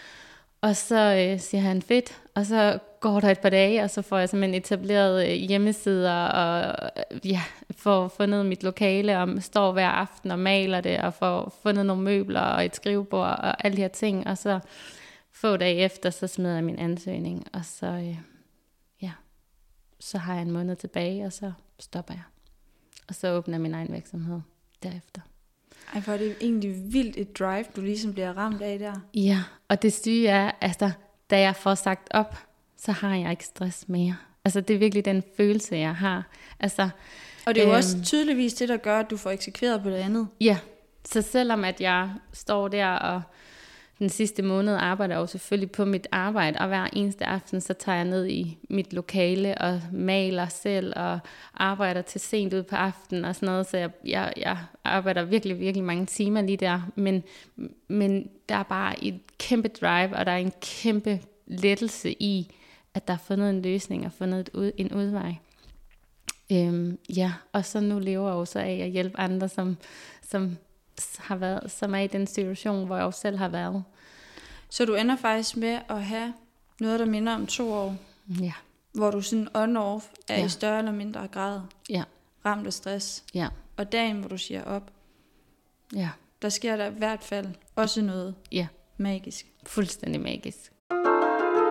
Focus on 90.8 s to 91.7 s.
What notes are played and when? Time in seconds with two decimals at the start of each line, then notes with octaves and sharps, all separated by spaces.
90.90 F4 D#6
91.04 C#4 D#4 A4 C5
91.21 D#4 C5 F5
91.39 F4 G#4 B4 F5
91.54 G#4 A4 D#5